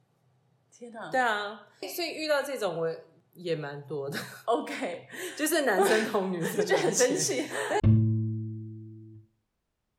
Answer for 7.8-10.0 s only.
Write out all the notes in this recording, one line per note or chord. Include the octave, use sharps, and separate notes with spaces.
A2 F4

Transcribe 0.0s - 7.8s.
天哪对啊，所以遇到这种我 也蛮多的，，OK， 就是男生同女生就很生气，